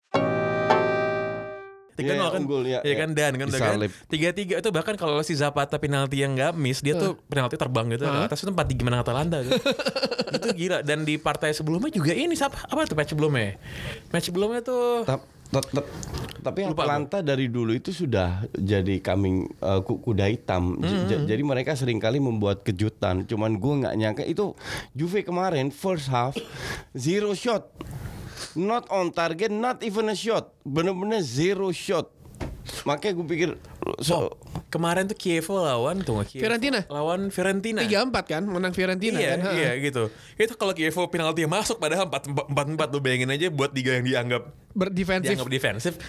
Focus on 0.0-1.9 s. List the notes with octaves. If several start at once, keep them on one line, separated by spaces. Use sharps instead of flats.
A1 B2 C#4 G4 C#5 D#5
F#3 C4 A4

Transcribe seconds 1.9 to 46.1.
3-0 Iya, iya, kan. unggul, iya, Iya iya. kan dan kan udah kan. Disalib. 3-3 itu bahkan kalau si Zapata penalti yang nggak miss dia tuh penalti terbang gitu. Hah? Atas itu 4 3 menang Atalanta tuh. itu gila dan di partai sebelumnya juga ini siapa apa tuh match sebelumnya? Match sebelumnya tuh Ta- Tet- tet- tapi Lupa Atlanta dari dulu itu sudah jadi kambing uh, ku- kuda hitam. J- Hmm, Jadi mereka sering kali membuat kejutan. Cuman gue nggak nyangka itu Juve kemarin first half zero shot, not on target, not even a shot, bener-bener zero shot. Makanya gue pikir so, Kemarin tuh Kievo lawan tuh nggak Kievo, Fiorentina. Lawan Fiorentina. Tiga empat kan menang Fiorentina iya, kan. iya gitu. Itu kalau Kievo penalti masuk padahal empat empat empat lu bayangin aja buat tiga yang dianggap Berdefensif. dianggap defensif.